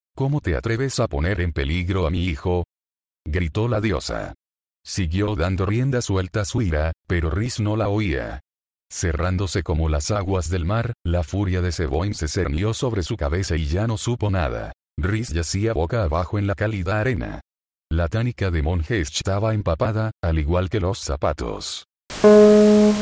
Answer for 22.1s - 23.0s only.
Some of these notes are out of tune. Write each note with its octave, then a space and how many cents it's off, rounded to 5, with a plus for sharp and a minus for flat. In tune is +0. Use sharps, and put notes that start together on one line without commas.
G#3 +20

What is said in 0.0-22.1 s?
¿Cómo te atreves a poner en peligro a mi hijo? gritó la diosa. Siguió dando rienda suelta a su ira, pero Riz no la oía. Cerrándose como las aguas del mar, la furia de Seboin se cernió sobre su cabeza y ya no supo nada. Riz yacía boca abajo en la cálida arena. La tánica de monje estaba empapada, al igual que los zapatos.